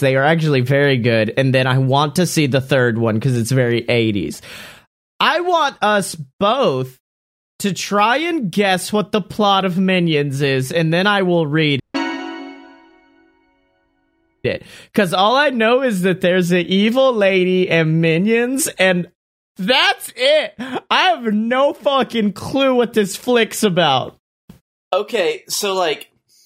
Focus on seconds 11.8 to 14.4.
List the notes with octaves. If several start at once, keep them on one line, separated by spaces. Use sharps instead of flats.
C#4 E4 F#4 A#5 F#6 C#7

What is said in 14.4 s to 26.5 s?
it. Cause all I know is that there's an evil lady and minions, and that's it. I have no fucking clue what this flick's about. Okay, so like,